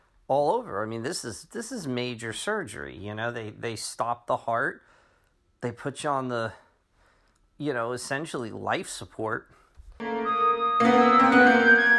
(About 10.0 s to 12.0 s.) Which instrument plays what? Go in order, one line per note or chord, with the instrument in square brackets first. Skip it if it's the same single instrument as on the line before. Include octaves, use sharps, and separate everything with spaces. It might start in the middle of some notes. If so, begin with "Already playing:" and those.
Already playing: [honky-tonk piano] A3 A#3
[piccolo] D#6
D#6
[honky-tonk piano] A#3
[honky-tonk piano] B3 [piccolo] D#6
[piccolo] E6
[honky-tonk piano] C4
[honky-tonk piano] B3 [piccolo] F#6
[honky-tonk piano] A#3 [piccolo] G6
[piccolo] G#6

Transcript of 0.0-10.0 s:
all over. I mean, this is this is major surgery. You know, they they stop the heart, they put you on the, you know, essentially life support,